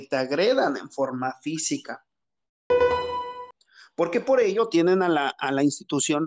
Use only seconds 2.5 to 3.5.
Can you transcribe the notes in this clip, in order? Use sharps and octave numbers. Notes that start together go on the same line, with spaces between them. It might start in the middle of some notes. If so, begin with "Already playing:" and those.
B4
B4
B5